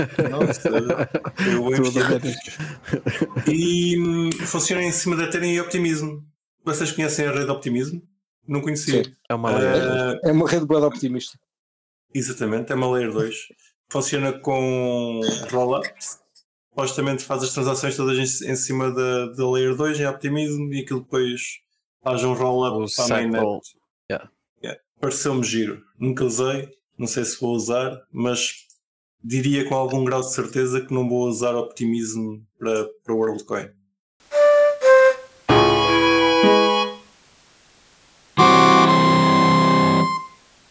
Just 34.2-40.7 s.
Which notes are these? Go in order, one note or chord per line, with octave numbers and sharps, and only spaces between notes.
D5
C5
C#2 A2 C#3 F4 G#5 B5 C#6
E4 B4
G#3
E3 G3 C4 F#4 C6 D6
C6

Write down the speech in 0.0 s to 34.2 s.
Nossa, eu vou. E hum, funciona em cima da Ethereum e Optimismo. Vocês conhecem a rede Optimismo? Não conhecia. Sim. É uma. Uh, É uma rede boa optimista. Exatamente, é uma Layer 2. Funciona com rollup. Supostamente faz as transações todas em, cima da, da Layer 2 em Optimismo e aquilo depois faz um rollup para a mainnet. Yeah. Yeah. Pareceu-me giro. Nunca usei, não sei se vou usar, mas diria com algum grau de certeza que não vou usar Optimismo para, para WorldCoin.